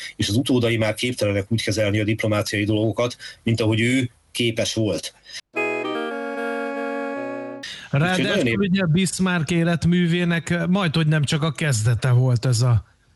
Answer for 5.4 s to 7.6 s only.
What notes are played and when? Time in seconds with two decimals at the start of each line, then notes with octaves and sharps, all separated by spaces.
5.54 B2 E4 G#4
5.82 D#4 G4
5.95 A#3
6.09 C#4
6.36 A#3
6.75 A#3
7.16 B2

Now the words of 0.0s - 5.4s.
és az utódai már képtelenek úgy kezelni a diplomáciai dolgokat, mint ahogy ő képes volt.